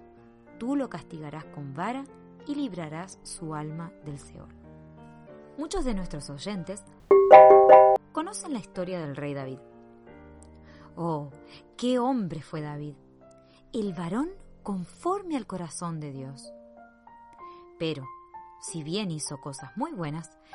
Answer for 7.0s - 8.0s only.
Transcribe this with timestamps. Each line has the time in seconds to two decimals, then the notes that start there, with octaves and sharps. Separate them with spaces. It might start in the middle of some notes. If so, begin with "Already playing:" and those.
7.11 G4
7.31 C5 D#5 G5 B5
7.50 G4
7.69 C5 D#5 G5 B5